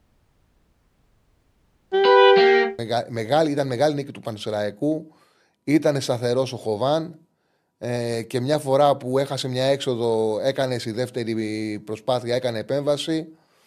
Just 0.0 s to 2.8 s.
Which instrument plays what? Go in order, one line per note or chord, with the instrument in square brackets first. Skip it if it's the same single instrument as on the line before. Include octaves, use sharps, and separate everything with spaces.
[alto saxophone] G4
[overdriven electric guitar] B4
A#3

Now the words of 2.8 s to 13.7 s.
μεγάλη, ήταν μεγάλη νίκη του Πανσεραϊκού. Ήταν σταθερός ο Χοβάν. Ε, και μια φορά που έχασε μια έξοδο, έκανε στη δεύτερη προσπάθεια, έκανε επέμβαση.